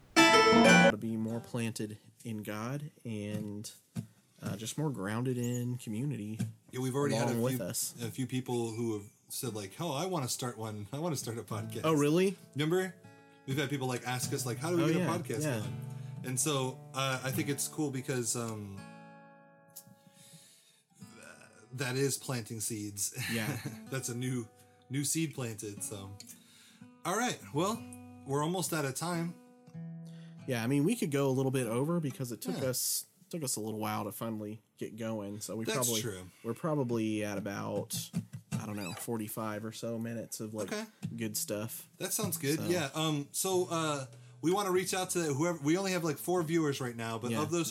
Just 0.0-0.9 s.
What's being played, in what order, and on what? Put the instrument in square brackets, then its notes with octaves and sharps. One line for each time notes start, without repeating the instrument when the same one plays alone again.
[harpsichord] E4 A5 B5
A4
[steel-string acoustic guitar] A#3 E4
[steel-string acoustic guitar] F3 D4 C#5 [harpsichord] B4 G5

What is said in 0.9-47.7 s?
to be more planted in God and uh, just more grounded in community. yeah, we've already had a few, a few people who have said like, "Oh, I want to start one. I want to start a podcast." Oh, really? Remember, we've had people like ask us like, "How do we Oh, get yeah, a podcast yeah. going?" And so uh, I think it's cool because um, that is planting seeds. Yeah. that's a new new seed planted. So, all right, well, we're almost out of time. Yeah, I mean, we could go a little bit over because it took Yeah. us took us a little while to finally get going. So we That's probably true. we're probably at about I don't know forty five or so minutes of like Okay. good stuff. That sounds good. So- Yeah. Um. So, uh, we want to reach out to whoever. We only have like four viewers right now, but Yeah. of those